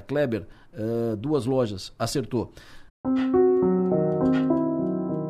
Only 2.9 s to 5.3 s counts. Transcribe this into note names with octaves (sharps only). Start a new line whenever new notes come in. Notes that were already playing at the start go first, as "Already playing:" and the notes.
C4
F#4
F#3
D#3
C4
E4
F#3
D#3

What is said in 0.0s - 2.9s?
Kleber, duas lojas, acertou.